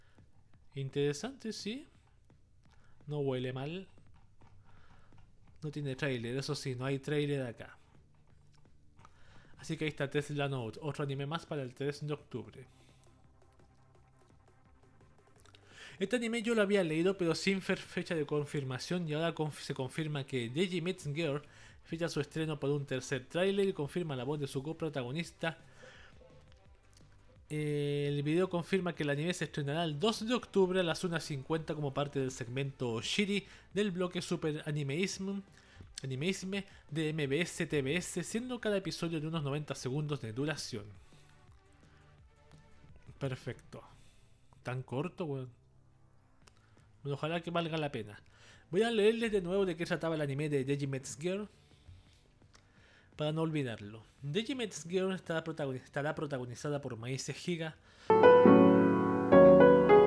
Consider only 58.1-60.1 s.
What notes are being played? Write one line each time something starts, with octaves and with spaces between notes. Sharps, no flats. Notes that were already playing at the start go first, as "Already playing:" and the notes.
Already playing: A2 F#3 A4
B4
A2 F#3 A3 C#4
D#2 D#3 F#3 C#4 C#5
B4
G#4